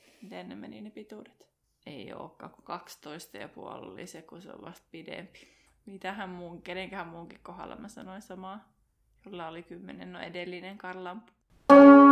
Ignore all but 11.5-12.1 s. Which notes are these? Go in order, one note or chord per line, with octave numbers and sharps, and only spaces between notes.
C#4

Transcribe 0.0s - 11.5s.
Miten ne meni ne pituudet? Ei olekaan, kun 12 ja puoli oli se, kun se on vasta pidempi. Mitähän muun, kenenkään muunkin kohdalla mä sanoin samaa. Jolla oli 10, no edellinen Karlampu.